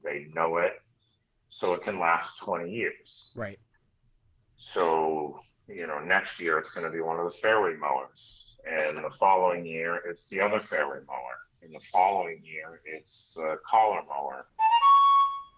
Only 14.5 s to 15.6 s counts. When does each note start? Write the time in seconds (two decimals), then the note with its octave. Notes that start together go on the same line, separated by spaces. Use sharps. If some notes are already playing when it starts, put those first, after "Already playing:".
14.59 A5
14.70 A#5
14.81 C#6